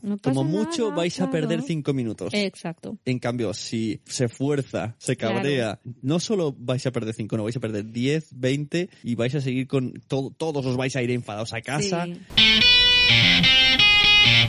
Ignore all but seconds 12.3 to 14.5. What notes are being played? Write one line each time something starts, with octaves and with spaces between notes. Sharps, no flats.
A3
B4
A#2
F2
C4
G#4
G#4
A#2